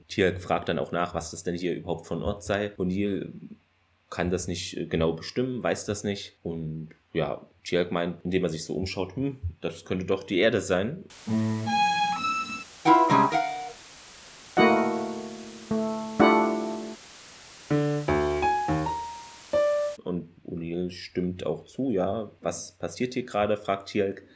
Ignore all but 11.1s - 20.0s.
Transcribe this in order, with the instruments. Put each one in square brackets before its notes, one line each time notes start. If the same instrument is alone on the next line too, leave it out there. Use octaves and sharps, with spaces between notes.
[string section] A2
G#5
E6
[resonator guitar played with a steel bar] E4 F4 B4 F#5 G5
C3 G3 G#3 C#4 G#4
A#4 F5 F#5
[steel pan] A3 A#3 E4 F#4 D#5 F#5
A3
A3 D4 E4 F4 G4 F#5
[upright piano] D3
D2
G#5
D#2
A#5
D5